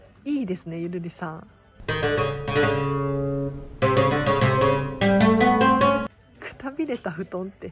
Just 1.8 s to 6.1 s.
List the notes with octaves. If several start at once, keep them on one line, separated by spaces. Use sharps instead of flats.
D#3
D3
C#3
C#3
D3
C#3
C3
C#3
D3
C#3
C3
C#3
G3
A3
B3
C4
C#4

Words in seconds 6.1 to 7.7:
くたびれた布団って。